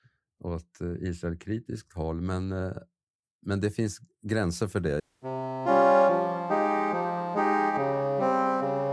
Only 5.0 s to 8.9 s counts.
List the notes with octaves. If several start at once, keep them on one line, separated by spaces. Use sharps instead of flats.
C3
G3 C#4 F4
F3
G#3 D#4 G4
F3
G#3 D#4 G4
C#3
G3 C4
C#3